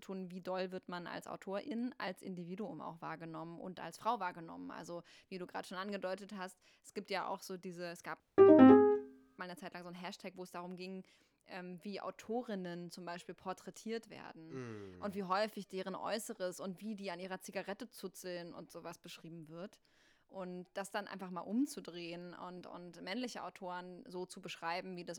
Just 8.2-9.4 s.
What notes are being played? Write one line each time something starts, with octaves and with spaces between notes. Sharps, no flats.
G4
D#4
C4
G#4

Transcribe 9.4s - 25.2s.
mal eine Zeit lang so ein Hashtag, wo es darum ging, ähm, wie Autorinnen zum Beispiel porträtiert werden und wie häufig deren Äußeres und wie die an ihrer Zigarette zuzeln und sowas beschrieben wird. Und das dann einfach mal umzudrehen und, und männliche Autoren so zu beschreiben, wie das